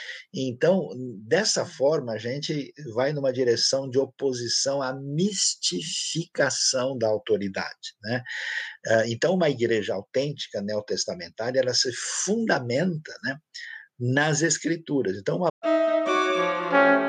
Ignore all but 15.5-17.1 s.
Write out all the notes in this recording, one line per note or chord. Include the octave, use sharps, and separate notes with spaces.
D#4 E5
F#4 C#5 D6
F3
A3 C#4 G4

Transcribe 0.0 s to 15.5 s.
Então, dessa forma, a gente vai numa direção de oposição à mistificação da autoridade. Né? Ah, então, uma igreja autêntica, neotestamentária, ela se fundamenta né, nas escrituras. Então, uma